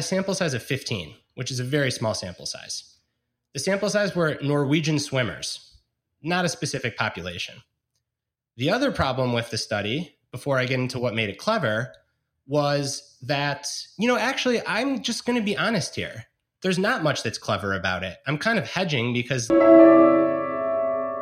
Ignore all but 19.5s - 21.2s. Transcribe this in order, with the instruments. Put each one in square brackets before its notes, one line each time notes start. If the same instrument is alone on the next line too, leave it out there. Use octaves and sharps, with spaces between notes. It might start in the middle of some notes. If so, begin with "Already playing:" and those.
Already playing: [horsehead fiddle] E4 [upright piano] C#5
[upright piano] E5
D5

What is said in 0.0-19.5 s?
a sample size of 15, which is a very small sample size. The sample size were Norwegian swimmers, not a specific population. The other problem with the study, before I get into what made it clever, was that, you know, actually, I'm just going to be honest here. There's not much that's clever about it. I'm kind of hedging because,